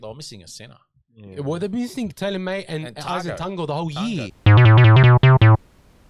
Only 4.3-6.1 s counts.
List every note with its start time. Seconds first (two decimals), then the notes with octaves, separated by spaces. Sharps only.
4.46 G#2
4.57 B2
4.65 A2
4.78 B2
4.84 A2
4.96 C3
5.04 B2
5.23 C3
5.42 A2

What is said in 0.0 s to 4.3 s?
They were missing a center. Yeah. Well, they've been missing Taylor May and, And and Tungo. Tungo the whole year.